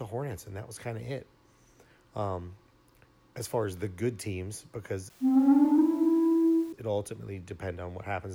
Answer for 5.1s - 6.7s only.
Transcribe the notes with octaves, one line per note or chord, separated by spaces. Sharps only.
C4
C#4
D4
D#4
E4